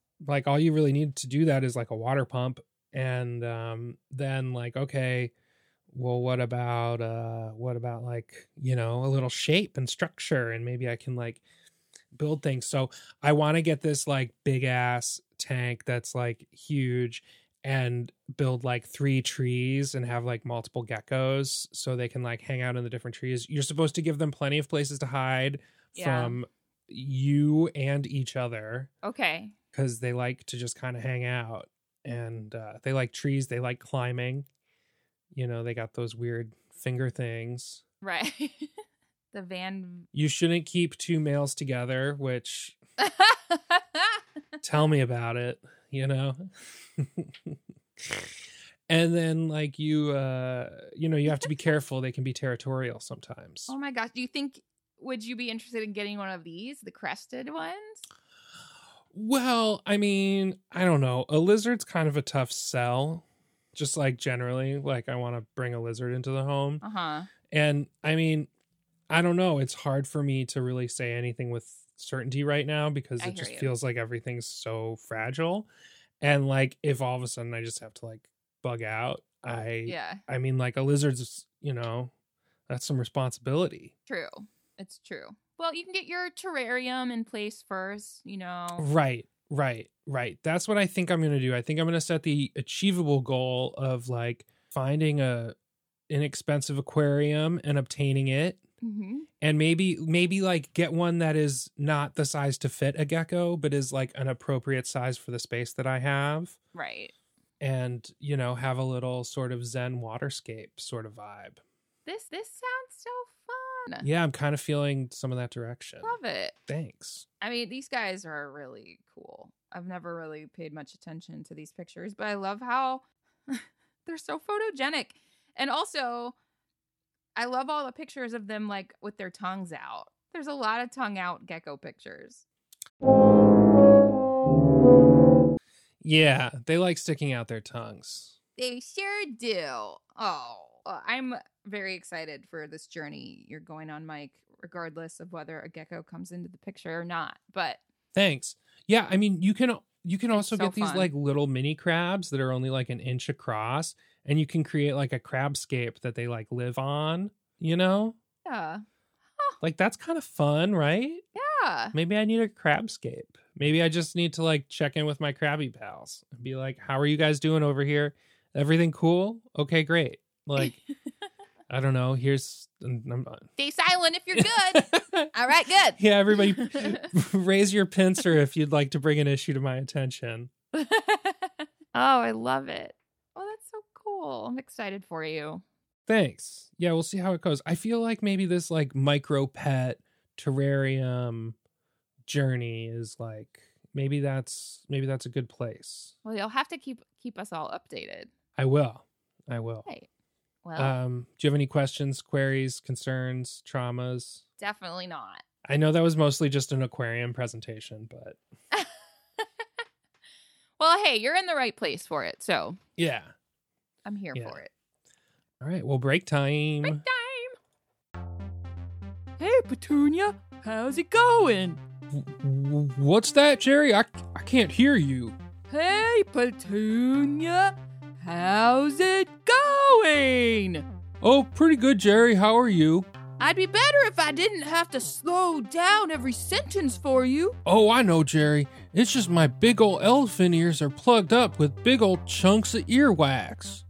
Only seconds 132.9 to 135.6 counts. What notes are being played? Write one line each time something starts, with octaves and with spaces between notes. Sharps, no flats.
A1 G#2 E3 C4
C#4
C4
D#2 C#3 E3
B3
C4